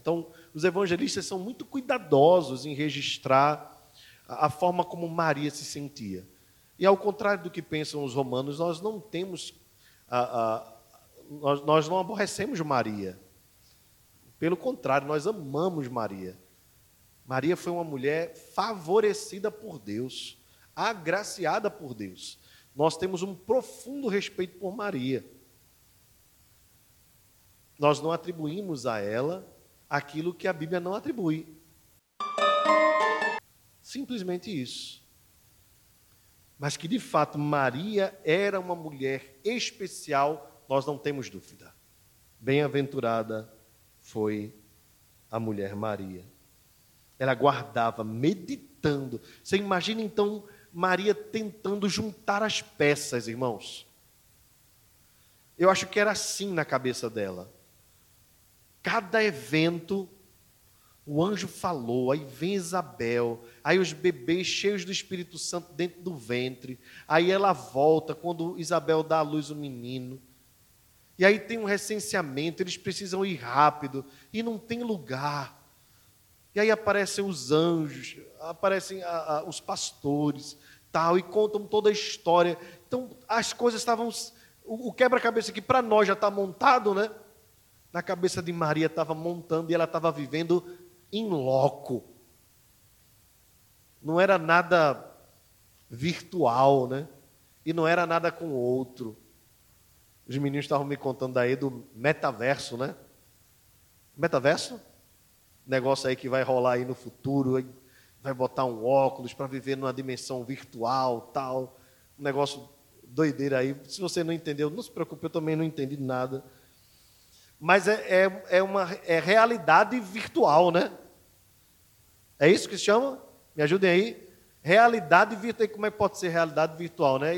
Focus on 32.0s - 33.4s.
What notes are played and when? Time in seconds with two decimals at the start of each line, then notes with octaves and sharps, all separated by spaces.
32.20 D6
32.38 D5 D#6
32.65 D#4 C6
33.00 A4 A#4 A5
33.21 A5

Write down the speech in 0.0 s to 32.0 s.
Então, os evangelistas são muito cuidadosos em registrar a forma como Maria se sentia. E ao contrário do que pensam os romanos, nós não temos, nós, nós não aborrecemos Maria. Pelo contrário, nós amamos Maria. Maria foi uma mulher favorecida por Deus, agraciada por Deus. Nós temos um profundo respeito por Maria nós não atribuímos a ela aquilo que a Bíblia não atribui.